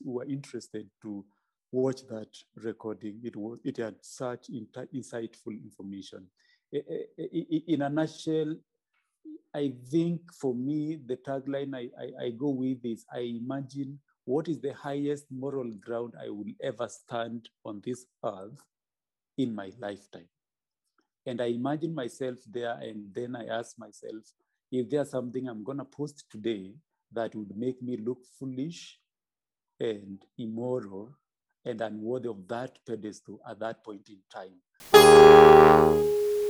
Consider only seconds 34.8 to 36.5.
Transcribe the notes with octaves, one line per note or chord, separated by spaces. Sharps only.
D#2 G4 G#4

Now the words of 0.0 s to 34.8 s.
who are interested to watch that recording. It was it had such insightful information. In a nutshell, I think for me, the tagline I, I, I, go with is I imagine what is the highest moral ground I will ever stand on this earth in my lifetime. And I imagine myself there, and then I ask myself, if there's something I'm gonna post today that would make me look foolish and immoral and unworthy of that pedestal at that point in time.